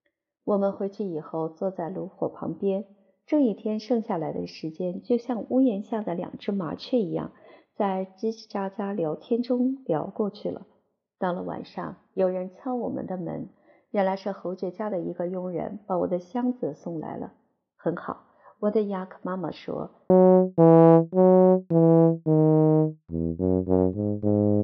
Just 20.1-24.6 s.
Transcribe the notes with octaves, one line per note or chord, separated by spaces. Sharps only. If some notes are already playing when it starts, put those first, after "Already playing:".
Already playing: F#3
E3
F#3
E3
D#3
E2
F#2
F#2
G#2
G#2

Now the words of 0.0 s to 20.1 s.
我们回去以后，坐在炉火旁边，这一天剩下来的时间，就像屋檐下的两只麻雀一样，在叽叽喳喳聊天中聊过去了。到了晚上，有人敲我们的门，原来是侯爵家的一个佣人把我的箱子送来了。很好，我的雅克妈妈说